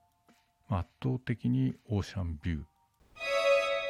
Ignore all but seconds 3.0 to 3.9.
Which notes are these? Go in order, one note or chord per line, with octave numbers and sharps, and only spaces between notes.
C#5 E5 D#6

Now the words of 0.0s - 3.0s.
まあ、圧倒的にオーシャンビュー、